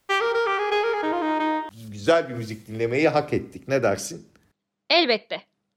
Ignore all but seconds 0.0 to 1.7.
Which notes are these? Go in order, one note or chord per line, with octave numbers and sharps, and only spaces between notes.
G4
A#4
A#4
G4
G#4
G#4
A#4
G#4
D#4
F4
D#4
D#4